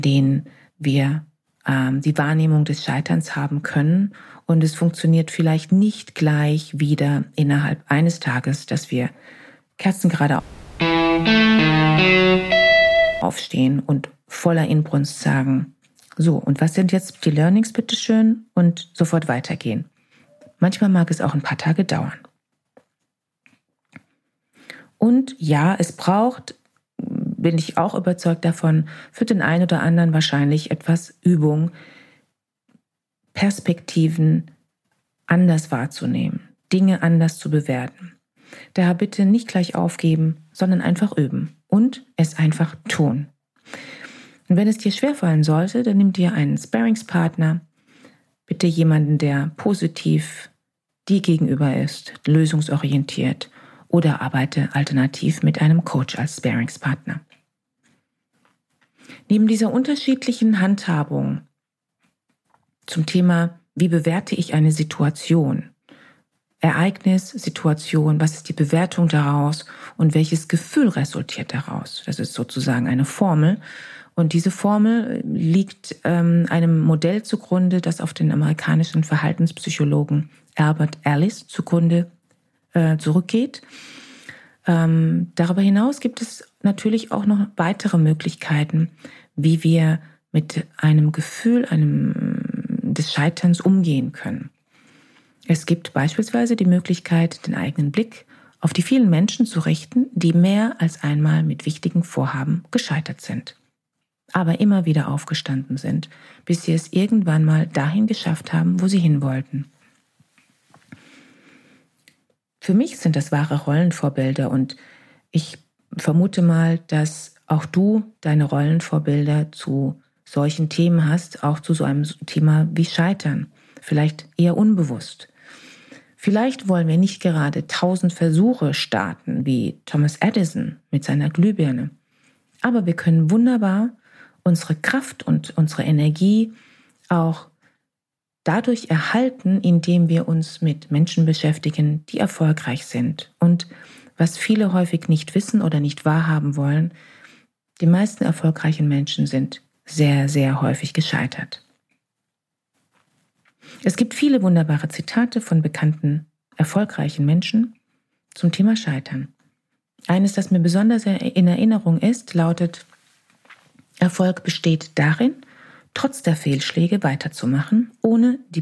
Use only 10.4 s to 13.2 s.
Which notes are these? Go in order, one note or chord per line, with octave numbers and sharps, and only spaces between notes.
E3
A3
D#3
F#3
E5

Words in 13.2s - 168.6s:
aufstehen und voller Inbrunst sagen, so, und was sind jetzt die Learnings, bitteschön, und sofort weitergehen. Manchmal mag es auch ein paar Tage dauern. Und ja, es braucht, bin ich auch überzeugt davon, für den einen oder anderen wahrscheinlich etwas Übung, Perspektiven anders wahrzunehmen, Dinge anders zu bewerten. Daher bitte nicht gleich aufgeben, sondern einfach üben und es einfach tun. Und wenn es dir schwerfallen sollte, dann nimm dir einen Sparingspartner, bitte jemanden, der positiv dir gegenüber ist, lösungsorientiert oder arbeite alternativ mit einem Coach als Sparingspartner. Neben dieser unterschiedlichen Handhabung zum Thema, wie bewerte ich eine Situation, Ereignis, Situation, was ist die Bewertung daraus und welches Gefühl resultiert daraus. Das ist sozusagen eine Formel. Und diese Formel liegt ähm, einem Modell zugrunde, das auf den amerikanischen Verhaltenspsychologen Albert Ellis zugrunde äh, zurückgeht. Ähm, darüber hinaus gibt es natürlich auch noch weitere Möglichkeiten, wie wir mit einem Gefühl einem, des Scheiterns umgehen können. Es gibt beispielsweise die Möglichkeit, den eigenen Blick auf die vielen Menschen zu richten, die mehr als einmal mit wichtigen Vorhaben gescheitert sind, aber immer wieder aufgestanden sind, bis sie es irgendwann mal dahin geschafft haben, wo sie hin wollten. Für mich sind das wahre Rollenvorbilder und ich vermute mal, dass auch du deine Rollenvorbilder zu solchen Themen hast, auch zu so einem Thema wie Scheitern, vielleicht eher unbewusst. Vielleicht wollen wir nicht gerade tausend Versuche starten wie Thomas Edison mit seiner Glühbirne, aber wir können wunderbar unsere Kraft und unsere Energie auch dadurch erhalten, indem wir uns mit Menschen beschäftigen, die erfolgreich sind. Und was viele häufig nicht wissen oder nicht wahrhaben wollen, die meisten erfolgreichen Menschen sind sehr, sehr häufig gescheitert. Es gibt viele wunderbare Zitate von bekannten, erfolgreichen Menschen zum Thema Scheitern. Eines, das mir besonders in Erinnerung ist, lautet, Erfolg besteht darin, trotz der Fehlschläge weiterzumachen, ohne die